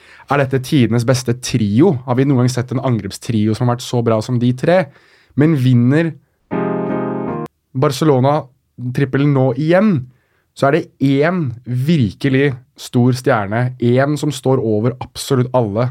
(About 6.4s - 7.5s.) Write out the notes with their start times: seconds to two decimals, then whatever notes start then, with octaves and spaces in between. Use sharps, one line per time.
6.51 C3 F3 G#3 D#4
6.89 C3 F3 G#3 D#4
7.28 D#3 A#3 F4